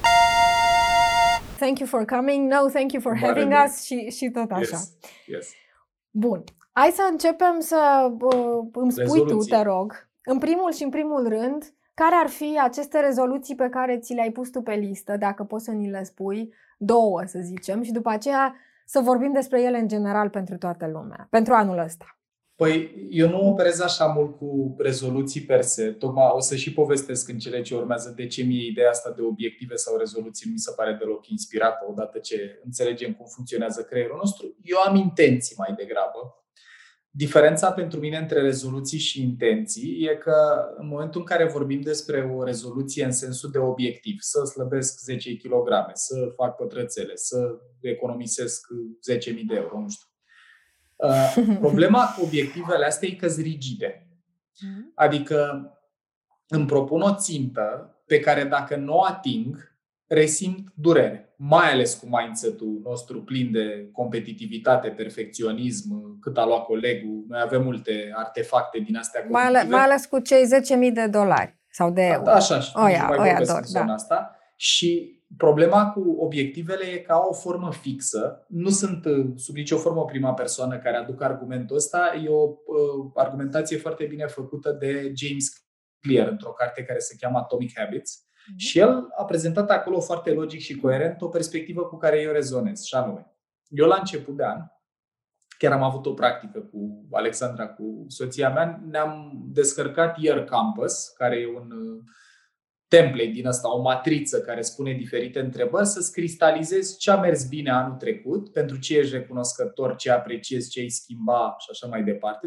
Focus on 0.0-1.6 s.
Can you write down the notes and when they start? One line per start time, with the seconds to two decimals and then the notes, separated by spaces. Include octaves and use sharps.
0.04 F5 A#5